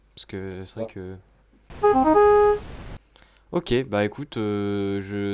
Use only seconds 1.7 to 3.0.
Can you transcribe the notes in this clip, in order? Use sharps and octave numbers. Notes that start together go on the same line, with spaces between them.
G#4
C4
D#4
G#4